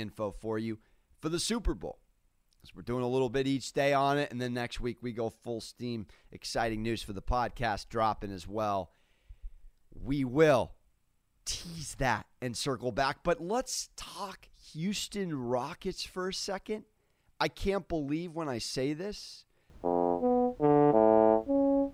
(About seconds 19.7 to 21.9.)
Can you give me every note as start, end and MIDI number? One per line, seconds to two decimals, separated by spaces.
19.84 20.16 41
20.21 20.47 59
20.61 20.92 50
20.93 21.36 45
21.48 21.83 61